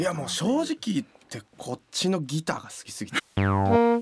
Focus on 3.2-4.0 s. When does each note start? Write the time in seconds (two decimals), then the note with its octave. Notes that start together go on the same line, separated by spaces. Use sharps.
3.37 G2
3.68 A#3